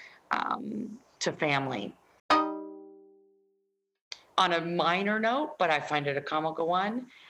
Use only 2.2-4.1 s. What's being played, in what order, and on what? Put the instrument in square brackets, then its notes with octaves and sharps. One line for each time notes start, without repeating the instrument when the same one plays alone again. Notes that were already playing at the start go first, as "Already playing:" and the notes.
[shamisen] G3 D#4 D#5